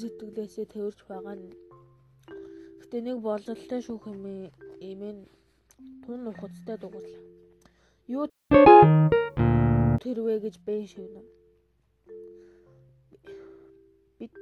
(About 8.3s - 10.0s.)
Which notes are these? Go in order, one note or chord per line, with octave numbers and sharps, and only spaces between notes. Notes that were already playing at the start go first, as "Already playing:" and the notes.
D4 C5 C#5
F4 G#4 G#5
D#3
A#4
D2 A#2